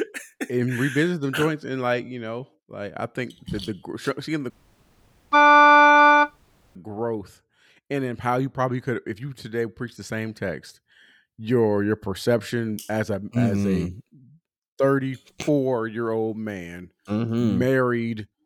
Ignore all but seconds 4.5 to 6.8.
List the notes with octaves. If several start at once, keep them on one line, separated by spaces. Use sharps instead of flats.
D4 D6